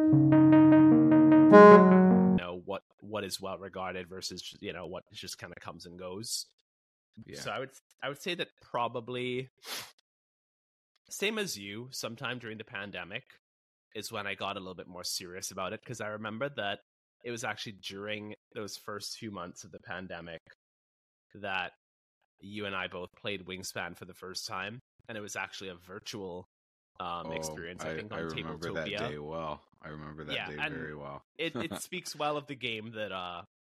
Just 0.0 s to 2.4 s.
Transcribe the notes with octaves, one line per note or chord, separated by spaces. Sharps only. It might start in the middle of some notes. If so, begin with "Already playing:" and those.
Already playing: D#4
C#3
D#4
D#4
D#4
A#3
D#4
D#4
F#3 G#3
F#3
F#3
A#3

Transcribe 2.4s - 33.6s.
know, what what is well regarded versus you know what just kind of comes and goes. yeah So I would I would say that probably same as you, sometime during the pandemic is when I got a little bit more serious about it because I remember that it was actually during those first few months of the pandemic that you and I both played Wingspan for the first time and it was actually a virtual um Oh, experience I, think on remember that Tabletopia. day well. I remember that Yeah, day very well. it it speaks well of the game that uh